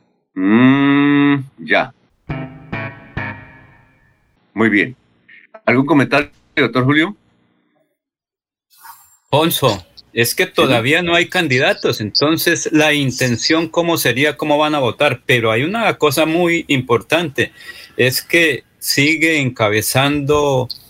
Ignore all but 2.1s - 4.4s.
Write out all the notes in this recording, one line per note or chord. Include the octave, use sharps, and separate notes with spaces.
C3 D#3
A2 C#3
G#2 C3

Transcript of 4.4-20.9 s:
muy bien. ¿Algún comentario, doctor Julio? Ponzo, es que todavía no hay candidatos, entonces la intención cómo sería, cómo van a votar, pero hay una cosa muy importante, es que sigue encabezando